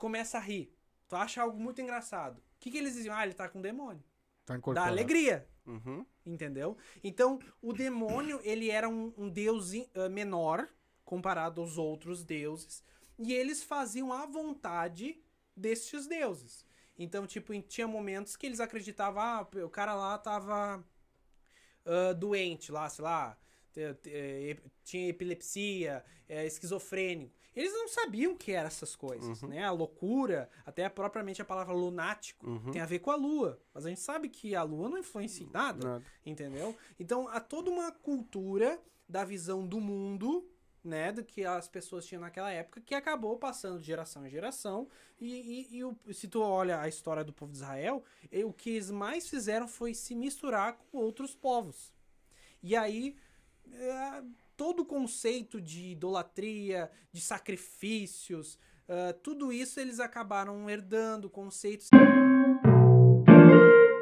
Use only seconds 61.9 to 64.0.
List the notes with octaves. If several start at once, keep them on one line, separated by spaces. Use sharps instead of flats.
C4 C#5
B1 G#2
E3 F3 A#3 D4 C#5
A#4 C5